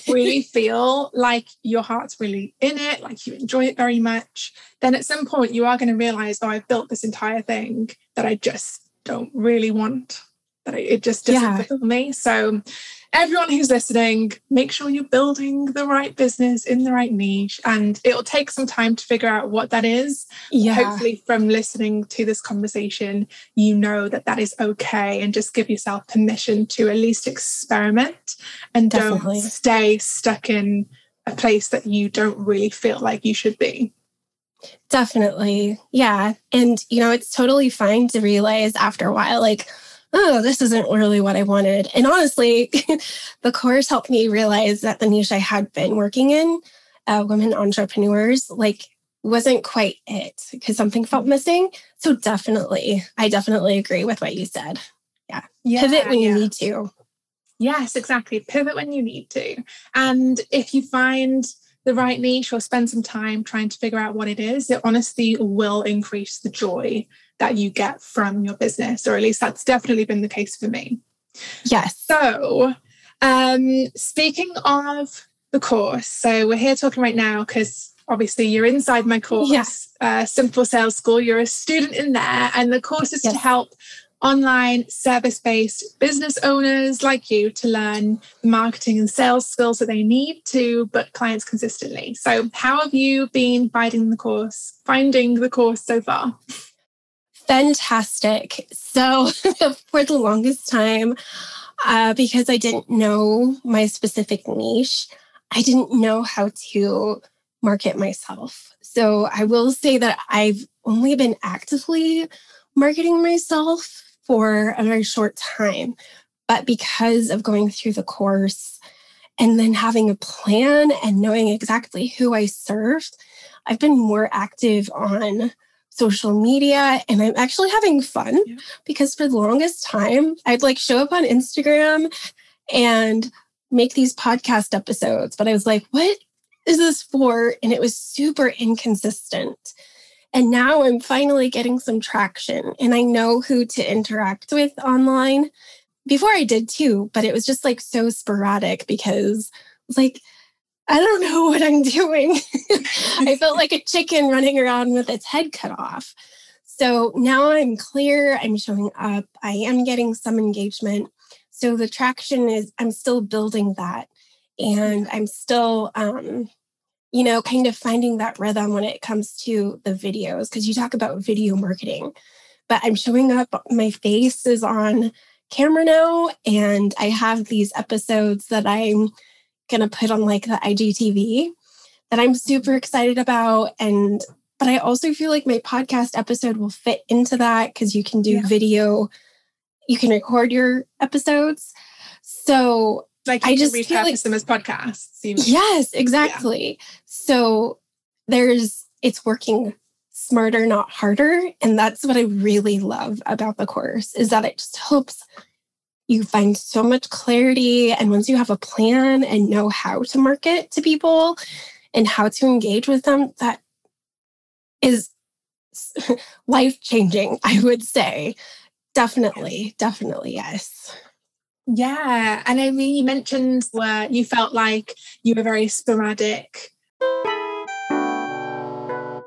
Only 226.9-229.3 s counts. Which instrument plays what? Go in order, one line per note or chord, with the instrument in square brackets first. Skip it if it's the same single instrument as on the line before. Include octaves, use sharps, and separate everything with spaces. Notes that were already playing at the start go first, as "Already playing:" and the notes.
[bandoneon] E4 [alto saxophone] C5
[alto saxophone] G#4 [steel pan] A4 B5
[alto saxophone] G5
[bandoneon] A3 B3 [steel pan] D4 F#4
[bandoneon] B2 D3
[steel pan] B4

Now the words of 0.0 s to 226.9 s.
really feel like your heart's really in it, like you enjoy it very much, then at some point you are going to realize, oh, I've built this entire thing that I just don't really want. That it just doesn't yeah. fulfill me. So everyone who's listening, make sure you're building the right business in the right niche. And it'll take some time to figure out what that is. Yeah. Hopefully, from listening to this conversation, you know that that is okay and just give yourself permission to at least experiment and Definitely. don't stay stuck in a place that you don't really feel like you should be. Definitely. Yeah. And, you know, it's totally fine to realize after a while, like, oh, this isn't really what I wanted. And honestly, the course helped me realize that the niche I had been working in, uh, women entrepreneurs, like wasn't quite it because something felt missing. So definitely, I definitely agree with what you said. Yeah. yeah Pivot when yeah. you need to. Yes, exactly. Pivot when you need to. And if you find the right niche or spend some time trying to figure out what it is, it honestly will increase the joy that you get from your business, or at least that's definitely been the case for me. Yes. So, um, speaking of the course, so we're here talking right now because obviously you're inside my course, yes. uh, Simple Sales School. You're a student in there, and the course is yes. to help online service based business owners like you to learn the marketing and sales skills that they need to book clients consistently. So, how have you been finding the course, finding the course so far? Fantastic. So, for the longest time, uh, because I didn't know my specific niche, I didn't know how to market myself. So, I will say that I've only been actively marketing myself for a very short time. But because of going through the course and then having a plan and knowing exactly who I served, I've been more active on social media and I'm actually having fun yeah. because for the longest time, I'd like show up on Instagram and make these podcast episodes. But I was like, what is this for? And it was super inconsistent. And now I'm finally getting some traction and I know who to interact with online. Before I did too, but it was just like so sporadic because like, I don't know what I'm doing. I felt like a chicken running around with its head cut off. So now I'm clear, I'm showing up, I am getting some engagement. So the traction is, I'm still building that. And I'm still um, you know, kind of finding that rhythm when it comes to the videos, because you talk about video marketing, but I'm showing up, my face is on camera now, and I have these episodes that I'm going to put on like the IGTV that I'm super excited about. And, but I also feel like my podcast episode will fit into that because you can do yeah. video, you can record your episodes. So like I just repurpose like, them as podcasts. Yes, exactly. Yeah. So there's it's working smarter, not harder. And that's what I really love about the course is that it just helps you find so much clarity. And once you have a plan and know how to market to people and how to engage with them, that is life changing, I would say. Definitely, definitely, yes. Yeah. And I mean, you mentioned where you felt like you were very sporadic